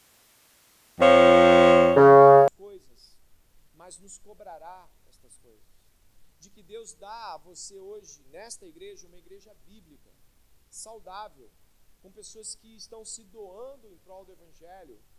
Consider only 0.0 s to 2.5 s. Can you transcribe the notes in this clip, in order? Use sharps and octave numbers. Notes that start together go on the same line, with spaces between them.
F2 F3 C#5
C#3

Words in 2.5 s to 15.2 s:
coisas, mas nos cobrará estas coisas. De que Deus dá a você hoje, nesta igreja, uma igreja bíblica, saudável, com pessoas que estão se doando em prol do Evangelho,